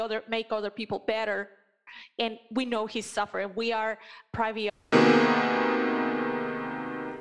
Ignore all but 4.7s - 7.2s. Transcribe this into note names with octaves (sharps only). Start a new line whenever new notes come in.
C3 D#3 A#3 B3 F#4 G#4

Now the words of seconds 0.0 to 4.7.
other make other people better and we know he's suffering we are privy